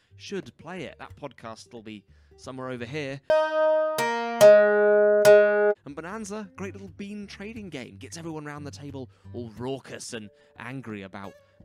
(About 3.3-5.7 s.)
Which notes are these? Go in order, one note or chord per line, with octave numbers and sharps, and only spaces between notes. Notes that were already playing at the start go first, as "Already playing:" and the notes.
Already playing: D#4
A#3
G#3
G#3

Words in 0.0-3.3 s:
should play it. That podcast will be somewhere over here.